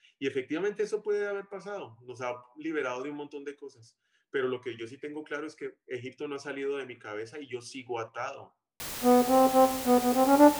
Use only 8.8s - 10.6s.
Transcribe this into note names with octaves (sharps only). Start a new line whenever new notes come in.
B3
C4
C4
B3
B3
C4
C#4
D4